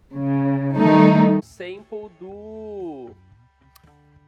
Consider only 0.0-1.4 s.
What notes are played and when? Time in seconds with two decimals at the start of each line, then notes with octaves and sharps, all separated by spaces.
0.14 C#3
0.77 D#3 G3 A3 D#4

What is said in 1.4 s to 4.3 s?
sample do.